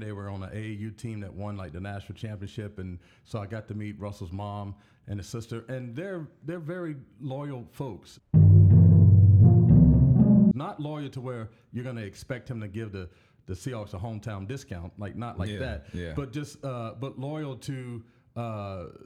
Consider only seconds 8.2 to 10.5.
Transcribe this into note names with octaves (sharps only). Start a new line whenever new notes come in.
G2 D#3
G2 A#2 D3 E3
A#2 F3
E1 C#2 D#3 B3
C3
F#3 G#3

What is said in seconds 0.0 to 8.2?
They were on an AAU team that won like the national championship, and so I got to meet Russell's mom and his sister, and they're they're very loyal folks.